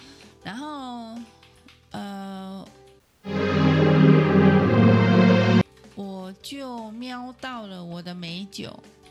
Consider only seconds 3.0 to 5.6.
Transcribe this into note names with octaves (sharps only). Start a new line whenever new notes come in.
F#2 D#3 G3 C4 G#4
G4
A2 F#3 A#3 C5